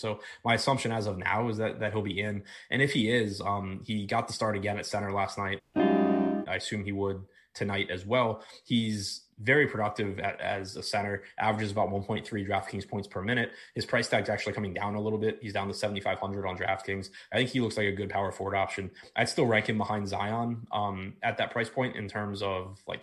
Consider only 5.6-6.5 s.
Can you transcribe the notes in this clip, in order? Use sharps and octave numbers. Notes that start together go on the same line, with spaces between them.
F#2 G3 G#3 D#4 F4